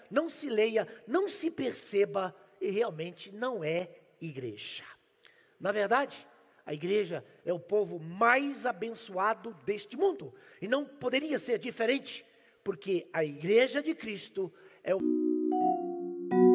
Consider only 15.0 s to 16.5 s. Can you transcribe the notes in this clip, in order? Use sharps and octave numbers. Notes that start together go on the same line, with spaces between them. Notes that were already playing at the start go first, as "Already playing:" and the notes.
Already playing: B3 D#4 F#4
F#5
F#3 C#4 F4 F5
F#3 B3 F#4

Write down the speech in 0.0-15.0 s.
não se leia, não se perceba e realmente não é igreja. Na verdade, a igreja é o povo mais abençoado deste mundo e não poderia ser diferente, porque a igreja de Cristo é o